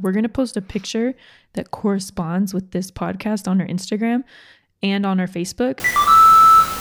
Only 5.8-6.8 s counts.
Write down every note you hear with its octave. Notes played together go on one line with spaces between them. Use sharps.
B6
D6
E6